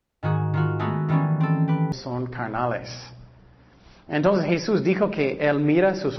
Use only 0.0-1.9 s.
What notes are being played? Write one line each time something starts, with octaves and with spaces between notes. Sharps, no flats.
G#2 D#3 F#4 G#4
D#3 F4 F#4
G#3 A3 B3 D#4 F#4
D#3 E3 G3 B3 C#4
C4 A4
G4 B4